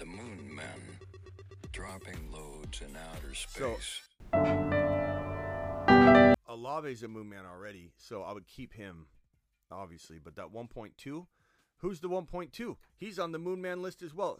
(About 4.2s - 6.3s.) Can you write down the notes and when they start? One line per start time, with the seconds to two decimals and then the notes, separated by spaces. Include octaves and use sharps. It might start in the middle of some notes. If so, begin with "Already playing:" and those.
4.33 G1 F#2 D3 E5
4.72 D5
5.88 F#1 E2 B2 G3 B3 G4
6.07 E5
6.15 D5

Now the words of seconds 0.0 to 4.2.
The Moon Men. Dropping loads in outer So space.